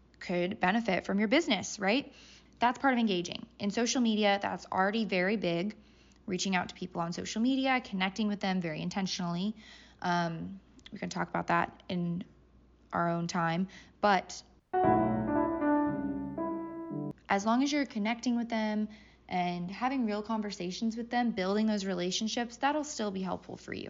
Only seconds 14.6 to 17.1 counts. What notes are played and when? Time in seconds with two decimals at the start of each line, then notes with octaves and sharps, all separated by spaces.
14.73 F#4
14.83 B1 A2 F#3 E4
15.27 D4
15.36 E4
15.61 D4
15.86 C#2 C#3 G3
16.38 E4
16.90 D3 G3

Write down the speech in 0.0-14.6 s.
could benefit from your business, right? That's part of engaging. In social media, that's already very big. Reaching out to people on social media, connecting with them very intentionally. Um, we can talk about that in our own time. But